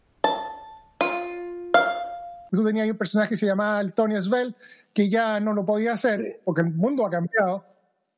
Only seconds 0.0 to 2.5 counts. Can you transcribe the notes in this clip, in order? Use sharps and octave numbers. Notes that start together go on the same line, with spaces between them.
A5
F4
F5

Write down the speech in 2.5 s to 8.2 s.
Tú tenías un personaje que se llamaba el Tony Svel, que ya no lo podía hacer, porque el mundo ha cambiado.